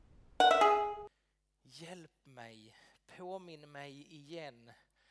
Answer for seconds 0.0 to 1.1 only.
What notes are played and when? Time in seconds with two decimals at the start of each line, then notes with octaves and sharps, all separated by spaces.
0.40 F#5
0.51 E5
0.61 G#4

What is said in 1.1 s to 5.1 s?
hjälp mig, påminn mig igen